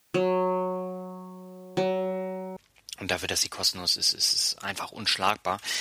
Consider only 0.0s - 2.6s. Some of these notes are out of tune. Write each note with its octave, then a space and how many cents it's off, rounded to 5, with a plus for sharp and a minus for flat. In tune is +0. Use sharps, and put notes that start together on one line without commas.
F#3 -10
F#3 +20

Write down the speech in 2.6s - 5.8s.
Und dafür, dass sie kostenlos ist, ist es einfach unschlagbar.